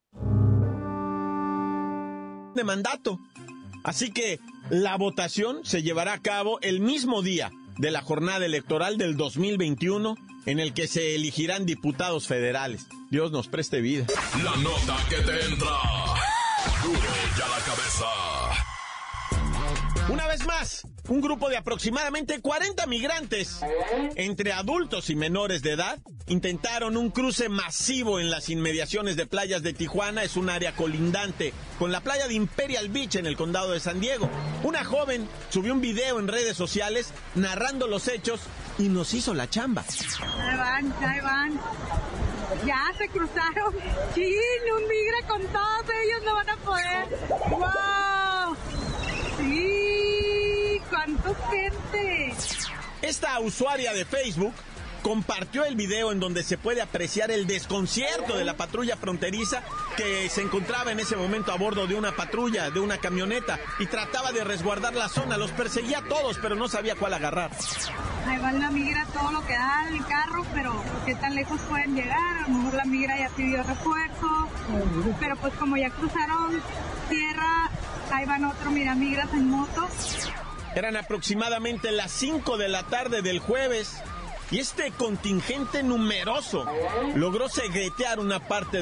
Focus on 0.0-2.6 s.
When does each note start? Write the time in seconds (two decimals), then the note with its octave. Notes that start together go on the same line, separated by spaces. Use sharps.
0.16 C2 G#2
0.68 G3 D4